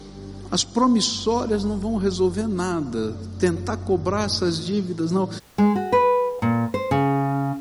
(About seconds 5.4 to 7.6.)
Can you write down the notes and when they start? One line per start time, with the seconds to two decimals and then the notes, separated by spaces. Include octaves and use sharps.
5.58 G#3
5.76 F#4
5.92 B4
6.42 A#2
6.74 C5
6.91 C#3